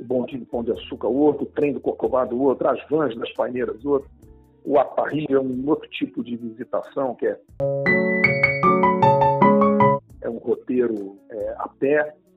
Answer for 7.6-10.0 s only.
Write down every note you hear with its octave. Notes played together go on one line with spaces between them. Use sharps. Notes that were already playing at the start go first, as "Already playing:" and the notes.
Already playing: C#3
F#3 A3 C#4 B6
C#3 C#7
C#7
F#3 A3 C#4 D6
B5
C#3 A5
A5
G#3 C#4 B5
C#6
C#3 B5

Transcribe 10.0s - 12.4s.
é um roteiro é, a pé,